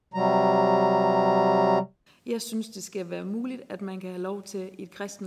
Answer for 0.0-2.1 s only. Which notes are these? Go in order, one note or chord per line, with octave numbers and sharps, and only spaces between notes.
C3 F#3 G3 A#5